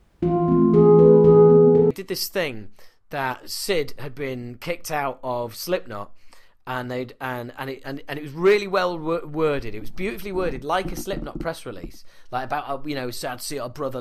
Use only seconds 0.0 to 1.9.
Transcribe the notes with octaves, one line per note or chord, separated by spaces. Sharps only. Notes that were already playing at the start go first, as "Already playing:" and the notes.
E3 F4
A3 C4
E3 G#4
A3 C4 B4
E3 G#4
B3
E3 A4